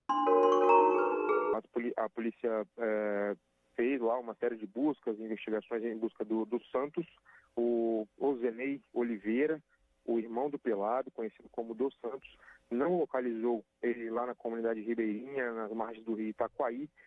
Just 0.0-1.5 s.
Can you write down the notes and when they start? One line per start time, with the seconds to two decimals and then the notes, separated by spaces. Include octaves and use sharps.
0.09 D4 C6
0.26 F#4 A#4 C#5
0.43 D4 C6
0.52 C#6
0.61 F#4 A#4 C#5
0.69 A#5
0.78 D#4
0.94 G#4 B4
1.12 D#4
1.29 G#4 B4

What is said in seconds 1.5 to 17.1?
a, polícia é, fez lá uma série de buscas, investigações em busca do, do Santos, o Ozenei Oliveira, o irmão do Pelado, conhecido como Dos Santos, não localizou ele lá na comunidade ribeirinha, nas margens do rio Itaquaí,